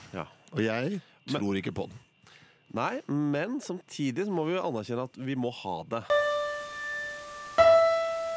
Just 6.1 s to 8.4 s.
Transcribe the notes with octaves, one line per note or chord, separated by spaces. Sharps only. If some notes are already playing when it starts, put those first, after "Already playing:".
Already playing: D5
E5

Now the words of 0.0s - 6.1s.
Ja. Og jeg Men- tror ikke på den. Nei, men samtidig så må vi jo anerkjenne at vi må ha det.